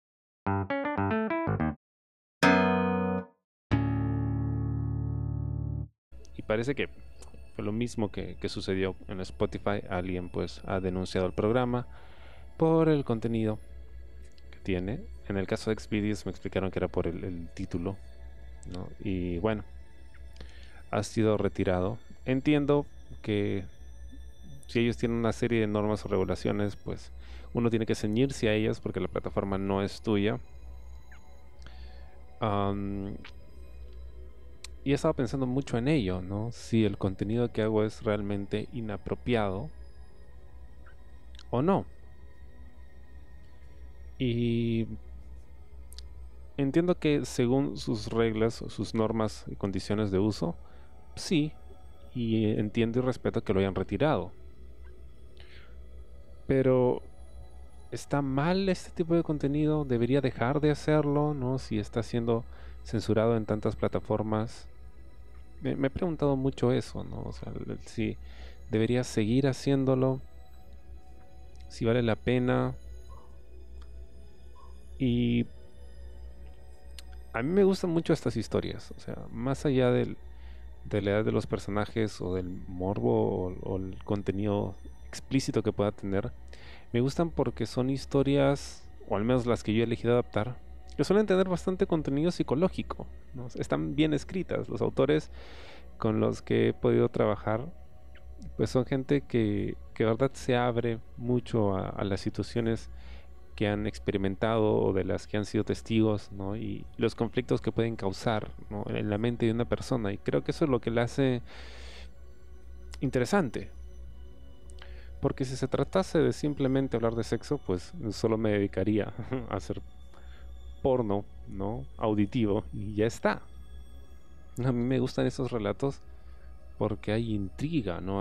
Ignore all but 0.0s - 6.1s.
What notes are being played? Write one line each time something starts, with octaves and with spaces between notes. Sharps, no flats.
G2
C#4
D4
G2
A3
E4
G#1
D#2
F#2 B3
D2 A2 C#4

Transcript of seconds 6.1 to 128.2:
y parece que fue lo mismo que, sucedió en Spotify, alguien pues ha denunciado el programa por el contenido que tiene. En el caso de Xvideos me explicaron que era por el título y bueno, ha sido retirado. Entiendo que si ellos tienen una serie de normas o regulaciones, pues uno tiene que ceñirse a ellas porque la plataforma no es tuya. y he estado pensando mucho en ello, ¿no? Si el contenido que hago es realmente inapropiado o no. Y Entiendo que según sus reglas, sus normas y condiciones de uso, sí, y entiendo y respeto que lo hayan retirado. Pero ¿está mal este tipo de contenido? ¿Debería dejar de hacerlo? ¿No? Si está siendo censurado en tantas plataformas. Me, he preguntado mucho eso, ¿no? O sea, si debería seguir haciéndolo. Si vale la pena. Y a mí me gustan mucho estas historias. O sea, más allá de la edad de los personajes o del morbo o, el contenido explícito que pueda tener, me gustan porque son historias, o al menos las que yo he elegido adaptar, que suelen tener bastante contenido psicológico. Están bien escritas. Los autores con los que he podido trabajar, pues son gente que, que de verdad se abre mucho a las situaciones han experimentado o de las que han sido testigos, ¿no? Y los conflictos que pueden causar en la mente de una persona. Y creo que eso es lo que le hace interesante. Porque si se tratase de simplemente hablar de sexo, pues solo me dedicaría a hacer porno, ¿no? Auditivo y ya está. A mí me gustan esos relatos porque hay intriga, ¿no?